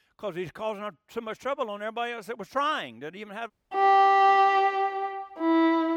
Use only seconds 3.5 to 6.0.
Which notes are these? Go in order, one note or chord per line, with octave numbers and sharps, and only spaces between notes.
G4
E4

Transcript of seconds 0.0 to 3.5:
Because he's causing so much trouble on everybody else that was trying, didn't even have